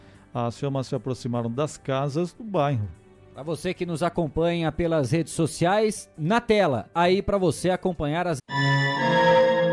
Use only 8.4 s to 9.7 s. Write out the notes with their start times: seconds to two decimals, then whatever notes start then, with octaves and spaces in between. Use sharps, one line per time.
8.51 C#3 B5 A6
8.99 E3 A#3 C5 A#5 G#6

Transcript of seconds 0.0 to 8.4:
As chamas se aproximaram das casas do bairro. Para você que nos acompanha pelas redes sociais, na tela, aí para você acompanhar as